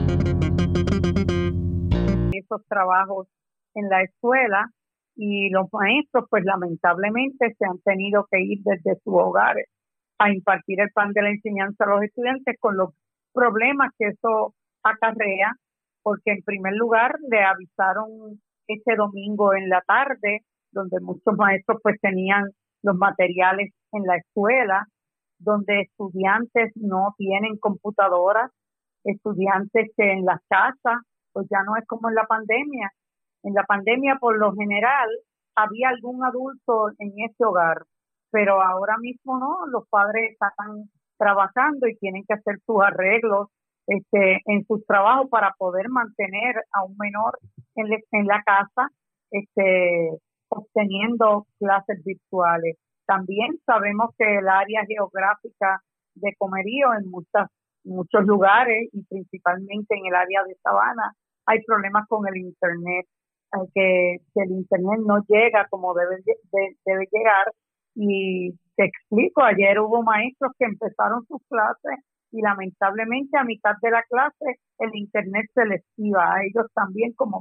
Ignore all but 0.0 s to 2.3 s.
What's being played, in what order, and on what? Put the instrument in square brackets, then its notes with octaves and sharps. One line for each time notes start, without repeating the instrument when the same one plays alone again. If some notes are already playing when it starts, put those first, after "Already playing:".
Already playing: [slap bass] G1 F2 C#3
F3
G3
F3
D#3
F3
F3
F3
G3
F3
G3
F3
A#1 A#2
G3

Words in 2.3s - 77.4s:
esos trabajos en la escuela y los maestros pues lamentablemente se han tenido que ir desde sus hogares a impartir el plan de la enseñanza a los estudiantes con los problemas que eso acarrea porque en primer lugar le avisaron ese domingo en la tarde donde muchos maestros pues tenían los materiales en la escuela donde estudiantes no tienen computadoras, estudiantes que en las casas, pues ya no es como en la pandemia. En la pandemia, por lo general, había algún adulto en ese hogar, pero ahora mismo no, los padres están trabajando y tienen que hacer sus arreglos este, en sus trabajos para poder mantener a un menor en, en la casa, este, obteniendo clases virtuales. También sabemos que el área geográfica de Comerío en muchas, muchos lugares y principalmente en el área de Sabana hay problemas con el Internet, eh, que, que el Internet no llega como debe, de- debe llegar. Y te explico, ayer hubo maestros que empezaron sus clases y lamentablemente a mitad de la clase el Internet se les iba a ellos también como